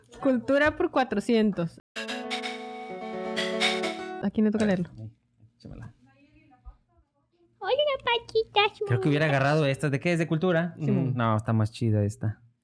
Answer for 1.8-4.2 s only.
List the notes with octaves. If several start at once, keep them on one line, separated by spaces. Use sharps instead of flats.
A3 C#5
B3 C#5
A3
F#5
F#5
F#3
A3
F#3
A3
F#3 E5
A3
F#5
F#4
E4 F#5
F#4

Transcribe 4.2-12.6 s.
¿A quién le toca leerlo? Échamela. Oye, Paquita. Creo que hubiera agarrado esta. ¿De qué es? ¿De cultura? Mm, No, está más chida esta.